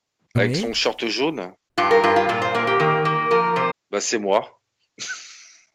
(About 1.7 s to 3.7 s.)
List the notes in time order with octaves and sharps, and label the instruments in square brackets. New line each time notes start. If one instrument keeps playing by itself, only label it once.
[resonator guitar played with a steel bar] G2 F4
A#4
G2 F4
F4
A#2 F4
C5
A#3 A#4
G4
D#3 A#4
A#3
F3 A#4
C3 C5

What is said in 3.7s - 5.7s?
bah c'est moi.